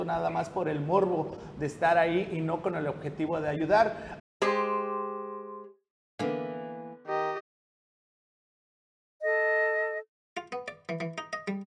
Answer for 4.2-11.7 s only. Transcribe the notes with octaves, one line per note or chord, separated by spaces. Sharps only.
G#3 G4 C5
D3 E3 A#3 B3
D#3 G4 D#5
A4 D#5
F4
B3
D5
E3
E3
D#4
D#5
G3